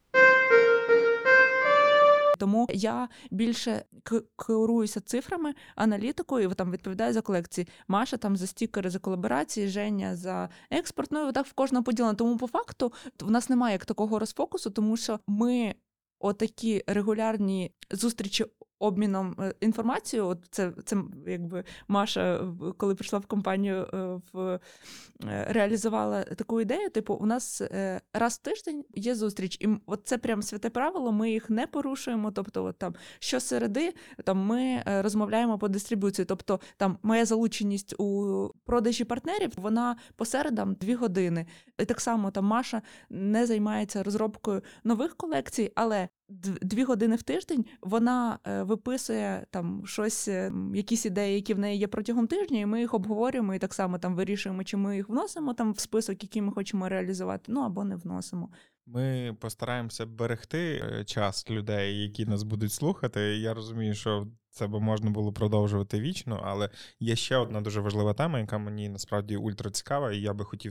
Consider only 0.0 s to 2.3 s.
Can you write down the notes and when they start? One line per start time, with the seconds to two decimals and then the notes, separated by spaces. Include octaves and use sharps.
0.15 C5
0.51 A#4
0.89 A#4
1.26 C5
1.63 D5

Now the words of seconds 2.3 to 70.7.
тому я більше керуюся цифрами, аналітикою, і там відповідаю за колекції. Маша там за стікери, за колаборації, Женя за експорт. Ну і так в кожного поділено. Тому по факту в нас немає як такого розфокусу, тому що ми отакі регулярні зустрічі обміном е, інформацією, от це це якби Маша, коли прийшла в компанію, е, в е, реалізувала таку ідею. Типу, у нас раз в тиждень є зустріч, і от це прям святе правило. Ми їх не порушуємо. Тобто, от там щосереди там ми розмовляємо по дистрибуції. Тобто, там моя залученість у продажі партнерів, вона по середам дві години. І так само там Маша не займається розробкою нових колекцій, але дві години в тиждень вона е, виписує там щось, е, якісь ідеї, які в неї є протягом тижня, і ми їх обговорюємо і так само там вирішуємо, чи ми їх вносимо там в список, який ми хочемо реалізувати, ну або не вносимо. Ми постараємося берегти е, час людей, які нас будуть слухати. Я розумію, що це би можна було продовжувати вічно, але є ще одна дуже важлива тема, яка мені насправді ультра цікава, і я би хотів